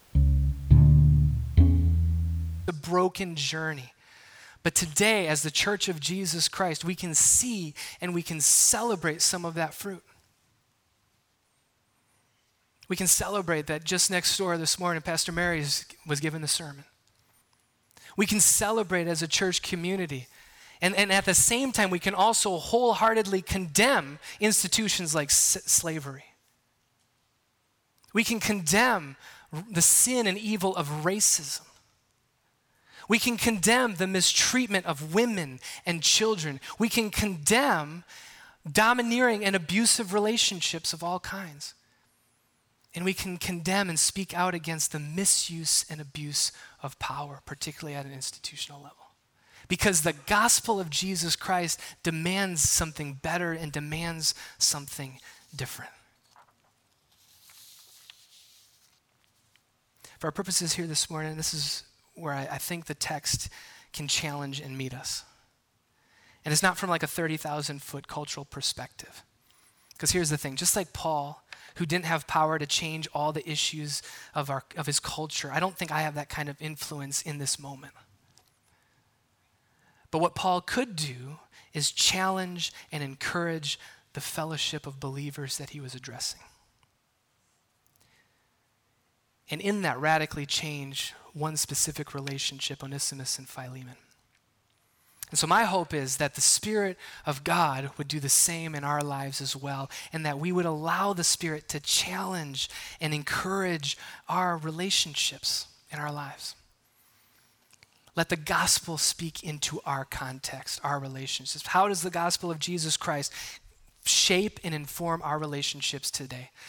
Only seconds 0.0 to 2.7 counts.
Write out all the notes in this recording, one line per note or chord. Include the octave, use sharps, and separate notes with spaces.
C#2
D2 A#2 D3
E2 C#4